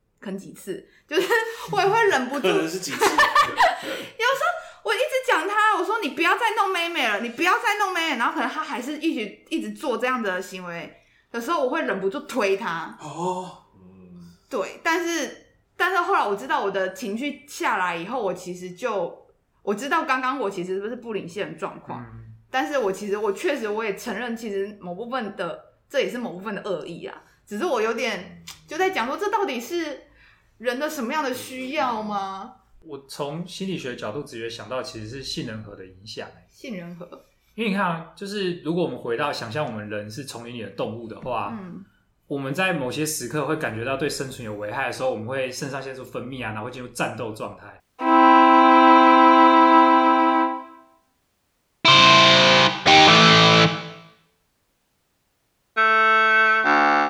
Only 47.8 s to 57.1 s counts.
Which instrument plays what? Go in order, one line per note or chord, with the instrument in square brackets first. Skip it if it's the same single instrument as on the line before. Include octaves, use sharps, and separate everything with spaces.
[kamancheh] C4 E4
[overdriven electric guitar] E4 C5
D#4 G4
E3 A3
[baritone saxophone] A3
D2